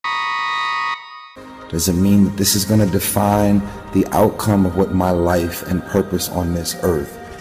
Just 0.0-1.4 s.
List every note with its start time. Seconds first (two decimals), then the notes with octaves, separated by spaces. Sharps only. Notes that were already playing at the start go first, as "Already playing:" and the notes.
0.04 A#5 B5 C#6 D#6